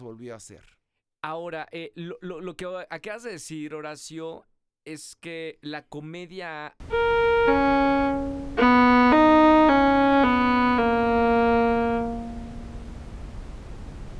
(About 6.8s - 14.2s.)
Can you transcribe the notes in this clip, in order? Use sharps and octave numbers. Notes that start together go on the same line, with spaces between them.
A#4
C#4
B3
D#4
C#4
B3
A#3